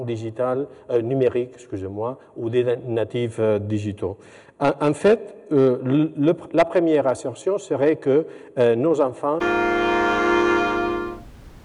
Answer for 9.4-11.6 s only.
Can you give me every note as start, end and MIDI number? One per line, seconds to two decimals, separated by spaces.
9.41 11.21 44
9.41 11.21 58
9.41 11.21 65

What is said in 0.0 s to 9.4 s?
digitales, euh, numériques, excusez-moi, ou des natifs euh, digitaux? En, fait, la première assertion serait que nos enfants,